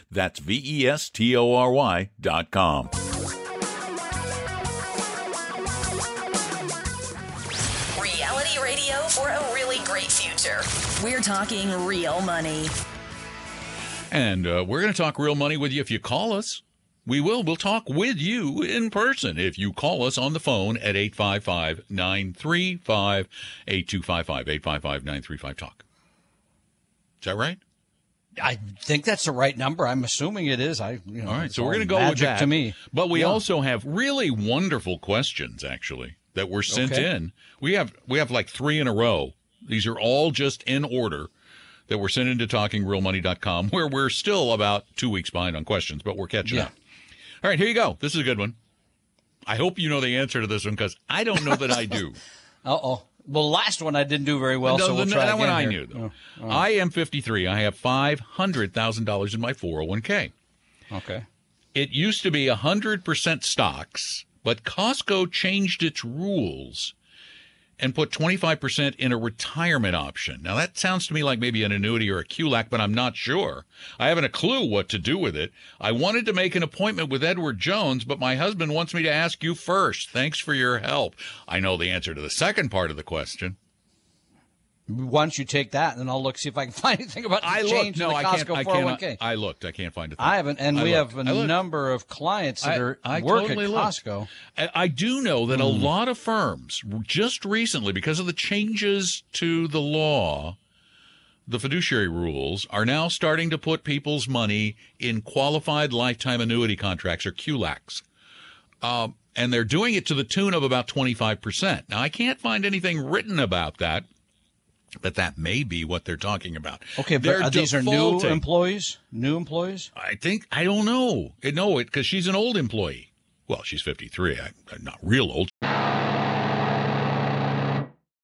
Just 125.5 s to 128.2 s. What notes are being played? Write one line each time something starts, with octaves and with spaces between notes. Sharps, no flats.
C#2 A2